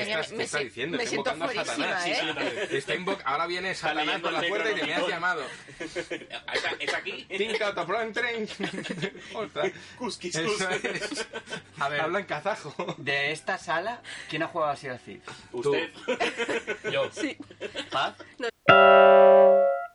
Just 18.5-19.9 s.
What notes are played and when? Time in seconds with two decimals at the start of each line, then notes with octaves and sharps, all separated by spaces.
18.69 G3 C#5 E5 F5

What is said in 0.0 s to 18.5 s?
¿Qué mía, estás- me, qué estás si- diciendo? me Está siento invocando a fuerísima, Satanás. ¿eh? Sí. Está Ahora viene Satanás por la puerta y te me has llamado. ¿Es- ¿Es aquí? Ostras. Cusquis, Eso cusquis. es. A ver. Habla en kazajo. De esta sala, ¿quién ha jugado a Sea of Thieves? Usted. Yo. Sí. Paz. No,